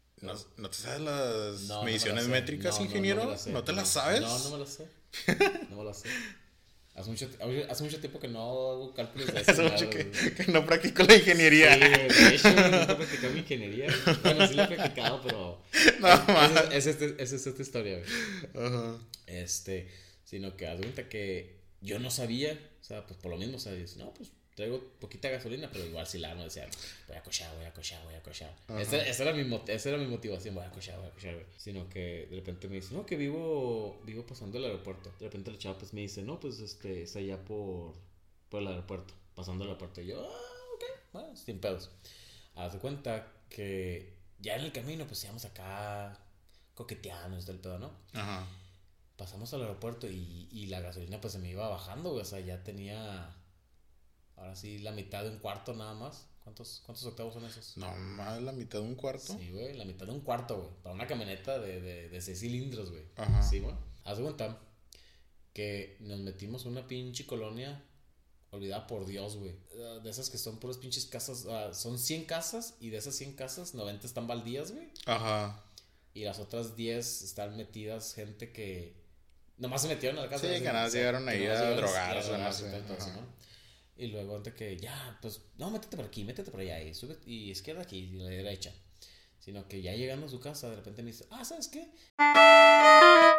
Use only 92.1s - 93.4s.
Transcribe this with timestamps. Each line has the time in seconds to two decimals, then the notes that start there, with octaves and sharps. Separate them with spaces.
92.19 D4
92.35 D4 E5
92.82 D#5
93.01 F4
93.15 E4